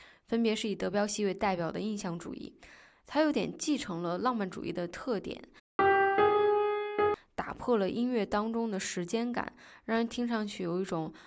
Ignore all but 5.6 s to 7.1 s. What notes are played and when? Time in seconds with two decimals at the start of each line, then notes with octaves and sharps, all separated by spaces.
5.79 G4
6.18 G#4
6.98 G#4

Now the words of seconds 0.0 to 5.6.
分别是以德彪西为代表的印象主义，它有点继承了浪漫主义的特点，